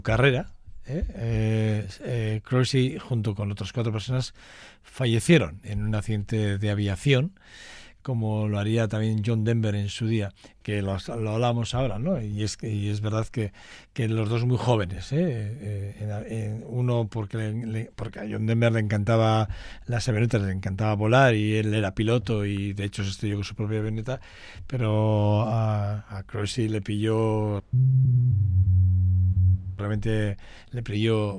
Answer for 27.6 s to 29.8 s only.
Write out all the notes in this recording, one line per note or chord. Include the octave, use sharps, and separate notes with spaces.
B2
C3
B2
G2
F#2
F#2
F#2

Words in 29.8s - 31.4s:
realmente le pilló,